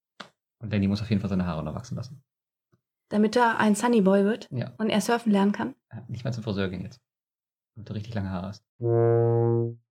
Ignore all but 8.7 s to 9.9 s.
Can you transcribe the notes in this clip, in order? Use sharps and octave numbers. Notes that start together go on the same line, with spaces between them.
A#2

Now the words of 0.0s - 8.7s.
Und Danny muss auf jeden Fall seine Haare noch wachsen lassen. Damit er ein Sunnyboy wird Ja. und er surfen lernen kann. Hat Nicht mehr zum Friseur gehen jetzt. Und du richtig lange Haare hast.